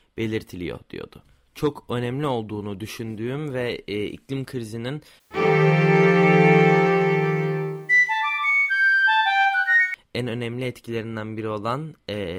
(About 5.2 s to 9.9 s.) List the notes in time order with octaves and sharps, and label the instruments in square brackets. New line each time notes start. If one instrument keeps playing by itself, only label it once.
[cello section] D#3 F3 G4 A4
[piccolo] B6
A5
D6
C#7
G6
A5
G5
F#6
A#6
C#7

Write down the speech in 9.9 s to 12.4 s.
en önemli etkilerinden biri olan e,